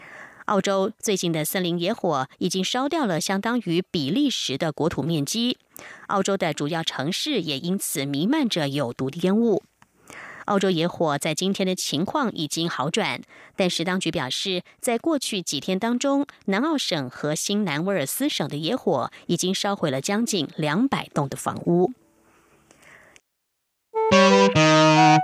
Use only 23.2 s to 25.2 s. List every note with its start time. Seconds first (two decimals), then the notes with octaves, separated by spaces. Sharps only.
23.95 A4
24.12 G3 C#5
24.30 B4
24.56 D#3 D#5
24.97 F#5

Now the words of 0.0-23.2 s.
澳洲最近的森林野火已经烧掉了相当于比利时的国土面积，澳洲的主要城市也因此弥漫着有毒的烟雾。澳洲野火在今天的情况已经好转，但是当局表示，在过去几天当中，南澳省和新南威尔斯省的野火已经烧毁了将近两百栋的房屋。